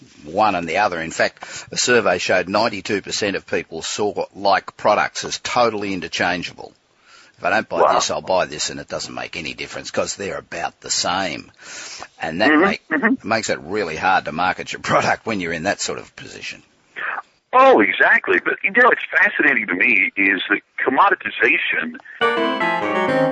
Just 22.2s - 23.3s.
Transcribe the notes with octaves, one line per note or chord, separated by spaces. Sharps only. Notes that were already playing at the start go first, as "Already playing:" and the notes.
A#3 A4 D5 F#5
A3 C4 E4 C5
F3 E5 G#5
G#2 G#3 G4 C#5
F#3
D#3 C4 C#4 D#4